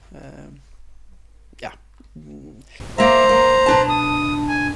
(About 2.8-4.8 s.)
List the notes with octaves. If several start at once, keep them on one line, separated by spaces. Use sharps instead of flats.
A#3 C5 E5 A#5
A#3
B2 D4 A5
D#6
G#5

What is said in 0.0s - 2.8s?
Eh, ja. Mm.